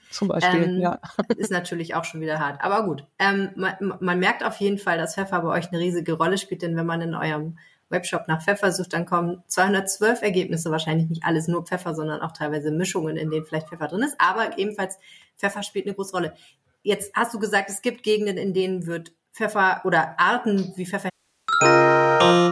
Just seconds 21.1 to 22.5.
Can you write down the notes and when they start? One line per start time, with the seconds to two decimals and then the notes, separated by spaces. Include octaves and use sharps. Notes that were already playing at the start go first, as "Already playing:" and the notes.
21.48 E6 F6
21.61 C#3 F4 A#4 D#5 G5 A#6 D#7
22.20 F3 D6